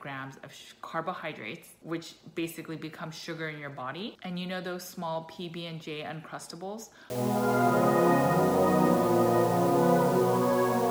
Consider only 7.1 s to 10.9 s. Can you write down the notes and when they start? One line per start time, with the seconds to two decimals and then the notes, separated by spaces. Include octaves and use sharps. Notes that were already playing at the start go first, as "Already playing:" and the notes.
Already playing: B2 G#3 B3
7.30 F5
7.60 C#3 F3 G#3 B3 D#5
8.19 F#2 D#3 F#3 B3 F5
8.48 D#5
8.77 A#2 F3 B3 C#5
9.08 D#5
9.37 C#3 F3 B3
9.67 B4
9.96 B2 F#3 B3 A#4
10.25 C#5
10.55 B2 A#3 C#5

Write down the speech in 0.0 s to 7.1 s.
grams of carbohydrates, which basically become sugar in your body. And you know those small PB and J uncrustables